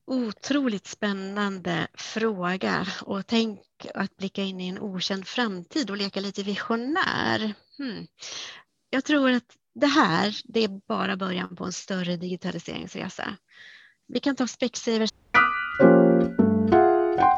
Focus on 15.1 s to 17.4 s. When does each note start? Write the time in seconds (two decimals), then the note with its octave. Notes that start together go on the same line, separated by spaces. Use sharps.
15.34 D6 D#6 F6 F#6 B6 D7
15.80 F3 A#3 C#4 G4 C5 C#5
16.38 G2 A3
16.72 F4 G#4 E5 F#5
17.18 F#5 G5 C6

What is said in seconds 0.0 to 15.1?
otroligt spännande fråga. Och tänk att blicka in i en okänd framtid och leka lite visionär. Hmm. Jag tror att det här, det är bara början på en större digitaliseringsresa. Vi kan ta Specsavers